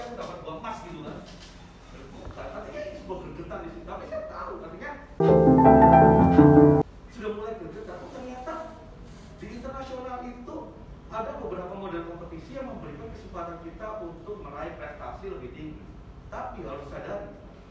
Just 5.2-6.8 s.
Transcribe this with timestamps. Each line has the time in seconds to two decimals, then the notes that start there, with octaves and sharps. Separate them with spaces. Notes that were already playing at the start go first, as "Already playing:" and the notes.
Already playing: E3 G4 A#4
5.28 D2 A4 C5
5.47 C3
5.58 A5
5.64 D2 E5 G5
5.82 E3 A5
5.92 E5 G5
6.01 D2
6.19 F2
6.38 D3
6.56 D3